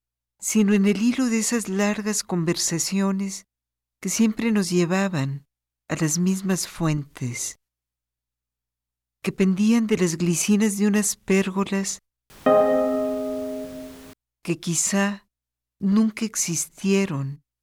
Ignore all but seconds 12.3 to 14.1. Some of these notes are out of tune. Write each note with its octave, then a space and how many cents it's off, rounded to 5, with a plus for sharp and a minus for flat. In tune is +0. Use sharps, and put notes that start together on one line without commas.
C4 +0 G#4 +0 D#5 +0